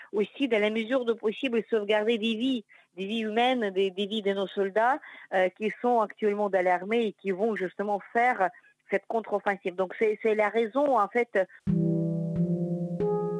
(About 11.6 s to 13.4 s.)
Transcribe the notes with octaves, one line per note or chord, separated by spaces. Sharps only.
E3 G3
F3
G#4